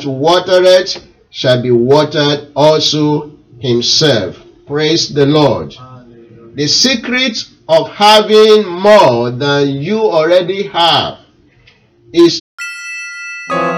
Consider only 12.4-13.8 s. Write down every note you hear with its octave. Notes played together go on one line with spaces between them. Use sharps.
F6 B6 E7
E3 F3 C4 C#5 D#6